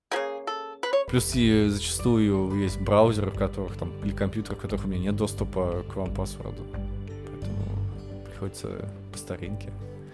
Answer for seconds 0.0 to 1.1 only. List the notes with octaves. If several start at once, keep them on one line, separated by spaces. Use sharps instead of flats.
C#3 F3 A#3 G#4
A4
B4
C#5